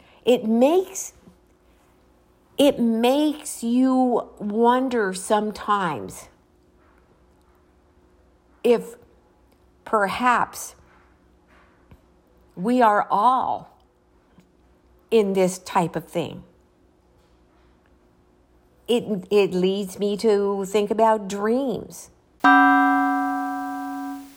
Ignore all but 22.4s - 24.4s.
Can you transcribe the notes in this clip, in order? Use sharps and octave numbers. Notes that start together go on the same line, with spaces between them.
C#4 F#5 B5 D6 E6 G6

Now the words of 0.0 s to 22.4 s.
it makes it makes you wonder sometimes if perhaps we are all in this type of thing. It, it leads me to think about dreams.